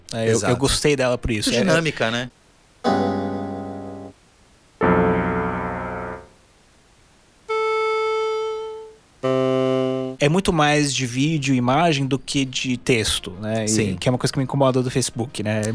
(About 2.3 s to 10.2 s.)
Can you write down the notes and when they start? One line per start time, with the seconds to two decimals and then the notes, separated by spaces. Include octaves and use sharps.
2.85 C#2 G2 G#3 B3
4.81 B1 F2 A4
7.50 A4
9.24 C3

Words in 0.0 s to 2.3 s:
Né? Eu, eu gostei dela por isso. Muito É- dinâmica, né?